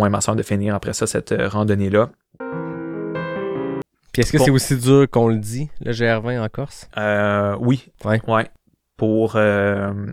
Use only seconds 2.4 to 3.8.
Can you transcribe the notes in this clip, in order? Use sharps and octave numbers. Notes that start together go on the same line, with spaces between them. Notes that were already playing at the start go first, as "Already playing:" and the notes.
Already playing: C4 A#4
E3
E3
G#3
E3 C5
G3
C#3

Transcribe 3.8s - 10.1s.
Puis est-ce que Bon. c'est aussi dur qu'on le dit, le GR20 en Corse? Euh, oui. Ouais. Ouais. Pour euh,